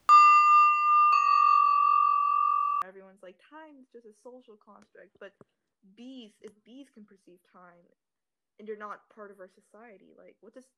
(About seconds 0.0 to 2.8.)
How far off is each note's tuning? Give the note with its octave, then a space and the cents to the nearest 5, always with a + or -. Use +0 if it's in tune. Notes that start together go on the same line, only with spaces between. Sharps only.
D6 +40
D6 -25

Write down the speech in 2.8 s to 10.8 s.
everyone's like time is just a social construct, but bees if bees can perceive time and you're not part of our society like what does